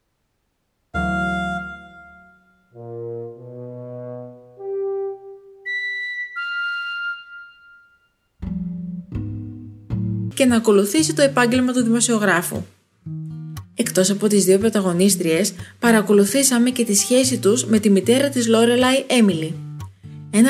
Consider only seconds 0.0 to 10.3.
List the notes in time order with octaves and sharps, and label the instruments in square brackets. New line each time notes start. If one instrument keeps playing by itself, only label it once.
[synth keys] D2 E3 F#3 [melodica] F5
[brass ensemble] A#2
B2
G4
[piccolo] B6
F6
[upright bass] F3 G3
G#2 B3
A2 F#3